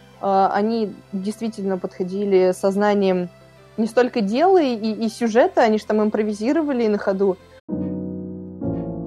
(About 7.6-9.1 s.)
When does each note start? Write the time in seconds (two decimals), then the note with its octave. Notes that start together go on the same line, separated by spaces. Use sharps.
7.69 F#2 D3 F#3 B3 D#4
8.61 A1 A2 F3 A#3 C#4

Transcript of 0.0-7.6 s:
э, они действительно подходили сознанием не столько дела и, и сюжета, они же там импровизировали на ходу,